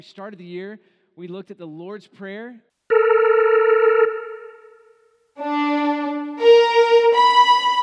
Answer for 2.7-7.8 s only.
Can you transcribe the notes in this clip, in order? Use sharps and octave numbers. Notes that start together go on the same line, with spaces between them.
A4 A#4
D4
A#4
B5